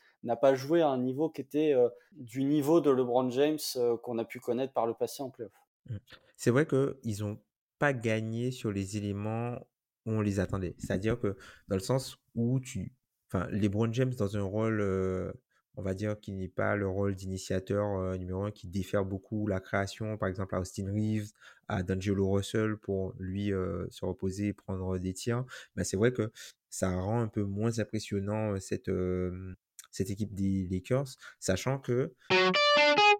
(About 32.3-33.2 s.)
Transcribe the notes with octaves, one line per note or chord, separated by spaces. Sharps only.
F#3
D5
D4
G#4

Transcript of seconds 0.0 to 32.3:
n'a pas joué à un niveau qui était du niveau de LeBron James qu'on a pu connaître par le passé en playoff. Mmh. C'est vrai qu'ils ont pas gagné sur les éléments on les attendait. C'est-à-dire que dans le sens où tu, enfin, LeBron James dans un rôle, euh, on va dire, qui n'est pas le rôle d'initiateur euh, numéro un, qui diffère beaucoup la création, par exemple à Austin Reeves, à D'Angelo Russell pour lui euh, se reposer et prendre des tirs. Mais c'est vrai que ça rend un peu moins impressionnant cette cette équipe des Lakers, sachant que